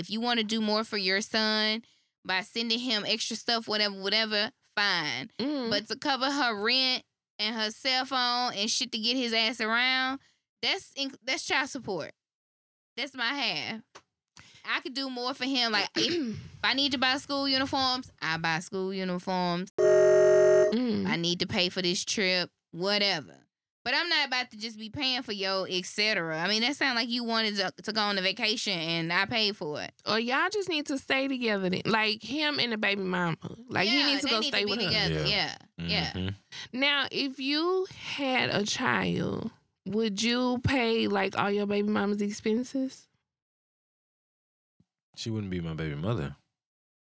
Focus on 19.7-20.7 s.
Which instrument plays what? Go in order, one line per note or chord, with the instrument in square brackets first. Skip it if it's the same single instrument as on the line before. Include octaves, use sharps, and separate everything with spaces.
[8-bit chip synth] F#4 G#4 D#5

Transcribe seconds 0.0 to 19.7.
If you want to do more for your son by sending him extra stuff, whatever, whatever, fine. Mm. But to cover her rent and her cell phone and shit to get his ass around, that's in, that's child support. That's my half. I could do more for him. Like if, if I need to buy school uniforms, I buy school uniforms.